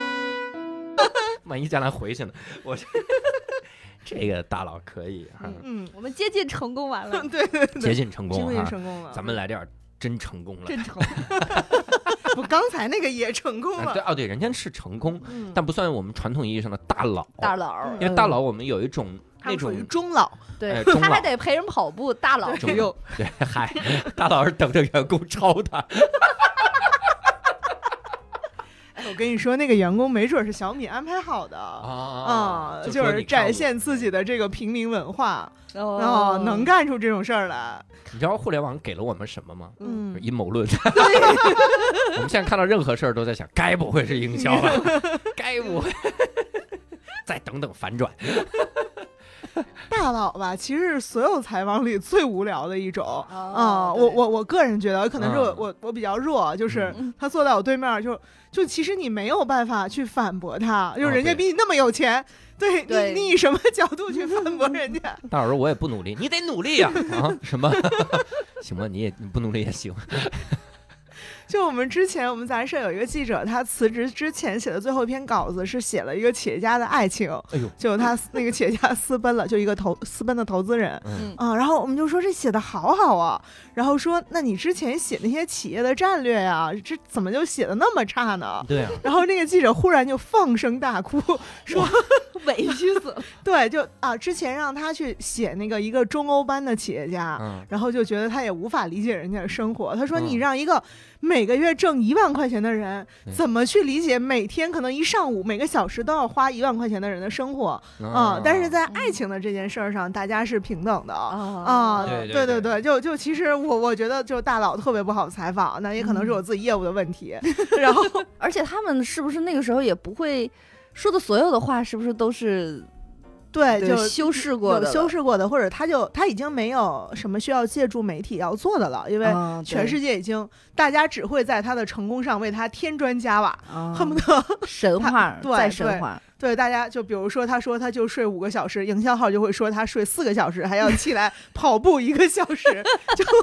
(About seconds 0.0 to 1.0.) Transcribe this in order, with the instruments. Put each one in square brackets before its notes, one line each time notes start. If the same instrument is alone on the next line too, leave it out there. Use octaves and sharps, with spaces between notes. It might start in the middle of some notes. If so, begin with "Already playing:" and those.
Already playing: [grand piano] B3 C#4 [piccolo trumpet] B4
[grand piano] E4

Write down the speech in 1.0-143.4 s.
万一将来回去呢？我这这个大佬可以哈，嗯，我们接近成功完了， 对对对，接近成功哈，成功了。咱们来点真成功了。真成功。不，刚才那个也成功了。啊对哦，对，人家是成功，嗯，但不算我们传统意义上的大佬。大佬，因为大佬我们有一种那种中老，对哎， 中他还得陪人跑步，大佬中不用。对，嗨，大佬是等着员工抄他。哎，我跟你说，那个员工没准是小米安排好的啊就是展现自己的这个平民文化哦啊，能干出这种事儿来。你知道互联网给了我们什么吗？嗯，阴谋论。我们现在看到任何事儿都在想，该不会是营销吧？该不会？再等等反转。大佬吧，其实是所有采访里最无聊的一种啊、哦我我我个人觉得，可能是我、嗯我我比较弱，就是嗯他坐在我对面，就就其实你没有办法去反驳他，就是人家比你那么有钱，对对你你以什么角度去反驳人家？大佬说我也不努力，你得努力呀！啊，什么？行吧，你也你不努力也行。就我们之前我们杂志社有一个记者，他辞职之前写的最后一篇稿子是写了一个企业家的爱情，哎呦，就他那个企业家私奔了，就一个投私奔的投资人。嗯啊，然后我们就说这写的好好啊，然后说那你之前写那些企业的战略呀、这怎么就写的那么差呢？对啊，然后那个记者忽然就放声大哭，说委屈死了。对，就啊，之前让他去写那个一个中欧班的企业家，嗯，然后就觉得他也无法理解人家的生活。他说：“嗯你让一个每个月挣一万块钱的人，怎么去理解每天可能一上午每个小时都要花一万块钱的人的生活啊？但是在爱情的这件事儿上，大家是平等的。”啊啊，对对对对对，就就其实我我觉得就大佬特别不好采访，那也可能是我自己业务的问题。然后而且他们是不是那个时候也不会说的所有的话，是不是都是对，对就修饰过的？修饰过的，或者他就他已经没有什么需要借助媒体要做的了，因为啊全世界已经大家只会在他的成功上为他添砖加瓦，啊恨不得神话 对再神话，对大家就比如说他说他就睡五个小时，营销号就会说他睡四个小时，还要起来 跑步一个小时，